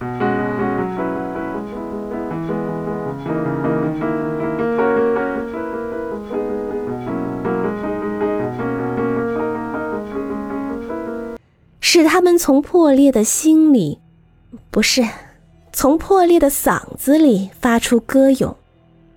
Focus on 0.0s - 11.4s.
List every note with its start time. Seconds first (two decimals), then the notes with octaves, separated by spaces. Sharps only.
0.01 B2
0.20 G#3 C#4 F#4
0.39 B2
0.59 G#3 C#4 F#4
0.78 F#3
0.97 C#4 E4 B4
1.15 F#3
1.35 C#4 E4 B4
1.54 G#3
1.72 B3 E4
1.92 G#3
2.11 B3 E4
2.31 E3
2.49 G#3 B3
2.68 E3
2.87 G#3 B3
3.06 C#3
3.26 E3 A#3 D#4
3.45 C#3
3.64 E3 A#3 D#4
3.83 D#3
4.01 A#3 E4
4.21 D#3
4.40 A#3 E4
4.59 A#3
4.78 C#4 F#4 A#4 C#5
4.96 A#3
5.15 C#4 F#4 A#4 C#5
5.36 A#3
5.53 E4 B4
5.73 A#3
5.92 E4 B4
6.11 G#3
6.30 B3 D#4 G#4
6.49 G#3
6.69 B3 D#4 G#4
6.87 B2
7.06 F#3 A#3 C#4 E4
7.26 B2
7.45 F#3 A#3 C#4 E4
7.64 G#3
7.83 D#4 G#4
8.02 G#3
8.21 D#4 G#4
8.39 B2
8.59 A#3 C#4
8.79 B2
8.97 A#3 C#4
9.16 A#3
9.36 D#4 A#4
9.55 A#3
9.74 D#4 A#4
9.92 G#3
10.12 C#4 G#4
10.30 G#3
10.50 C#4 G#4
10.69 A#3
10.88 E4 B4
11.06 A#3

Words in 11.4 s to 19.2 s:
使他们从破裂的心里，不是。从破裂的嗓子里发出歌咏，